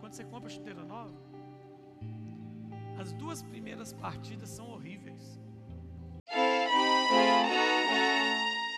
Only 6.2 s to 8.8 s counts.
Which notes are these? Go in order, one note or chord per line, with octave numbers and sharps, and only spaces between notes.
C4 E4 A4 F5
C4 D#4 G4 B5
A3 C4 F4 G#4
B3 D#4 F#4 A4 A#5
A3 C#4 F#4 A4